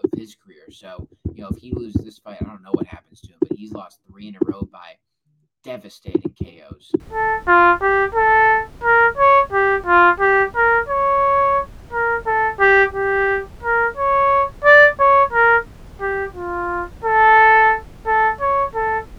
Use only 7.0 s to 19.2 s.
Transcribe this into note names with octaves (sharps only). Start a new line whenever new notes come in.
A4
F4
G4
A4
A#4
C#5
G4
F4
G4
A#4
C#5
A#4
A4
G4
G4
A#4
C#5
D5
C#5
A#4
G4
F4
A4
A4
C#5
A4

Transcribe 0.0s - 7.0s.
of his career. So you know, if he loses this fight, I don't know what happens to him, but he's lost three in a row by devastating KOs,